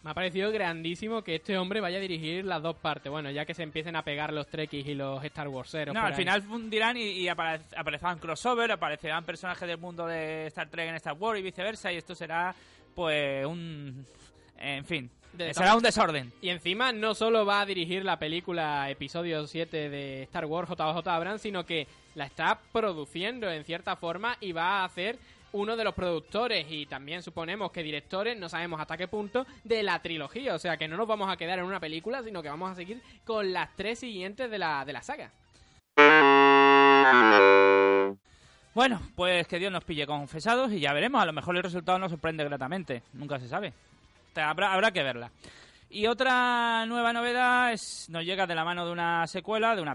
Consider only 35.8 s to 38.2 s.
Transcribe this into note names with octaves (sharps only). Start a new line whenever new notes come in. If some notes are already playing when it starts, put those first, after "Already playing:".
D3
D#3
C#3
C3
B2
A2
G#2
G2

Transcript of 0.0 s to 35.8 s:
Me ha parecido grandísimo que este hombre vaya a dirigir las dos partes. Bueno, ya que se empiecen a pegar los Trekkies y los Star Warseros. No, al ahí. final fundirán y, y apare- aparecerán crossover, aparecerán personajes del mundo de Star Trek en Star Wars y viceversa, y esto será, pues, un. En fin, De- será un desorden. Y encima no solo va a dirigir la película episodio 7 de Star Wars JJ Abrams, sino que la está produciendo en cierta forma y va a hacer uno de los productores y también suponemos que directores, no sabemos hasta qué punto, de la trilogía. O sea que no nos vamos a quedar en una película, sino que vamos a seguir con las tres siguientes de la, de la saga.